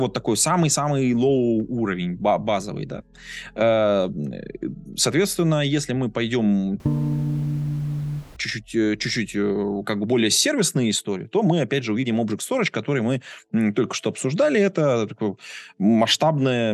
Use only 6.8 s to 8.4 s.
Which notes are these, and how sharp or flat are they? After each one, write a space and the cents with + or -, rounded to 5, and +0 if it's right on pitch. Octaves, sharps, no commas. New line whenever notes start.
D3 +0 A#3 +30 D4 +25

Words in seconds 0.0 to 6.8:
вот такой самый-самый low уровень, базовый, да. Э, соответственно, если мы пойдем